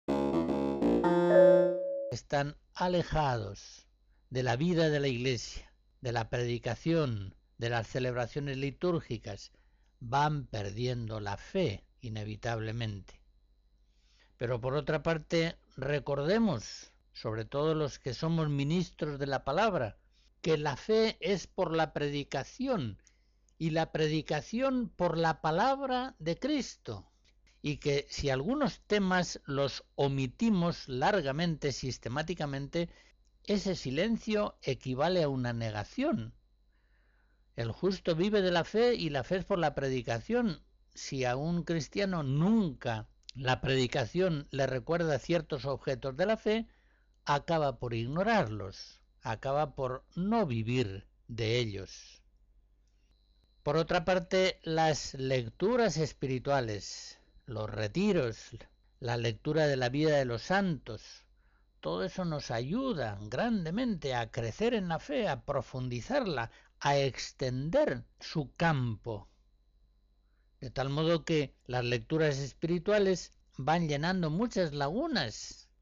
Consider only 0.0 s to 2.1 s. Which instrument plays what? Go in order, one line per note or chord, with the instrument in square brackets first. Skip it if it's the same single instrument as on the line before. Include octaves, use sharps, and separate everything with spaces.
[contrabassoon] C#2
E2
C#2
A#1
[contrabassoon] F3 [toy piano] E4
[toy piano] C#5 D#5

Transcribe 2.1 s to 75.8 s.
están alejados de la vida de la Iglesia, de la predicación, de las celebraciones litúrgicas, van perdiendo la fe inevitablemente. Pero por otra parte, recordemos, sobre todo los que somos ministros de la palabra, que la fe es por la predicación y la predicación por la palabra de Cristo y que si algunos temas los omitimos largamente, sistemáticamente, ese silencio equivale a una negación. El justo vive de la fe y la fe es por la predicación. Si a un cristiano nunca la predicación le recuerda ciertos objetos de la fe, acaba por ignorarlos, acaba por no vivir de ellos. Por otra parte, las lecturas espirituales, los retiros, la lectura de la vida de los santos, todo eso nos ayuda grandemente a crecer en la fe, a profundizarla, a extender su campo. De tal modo que las lecturas espirituales van llenando muchas lagunas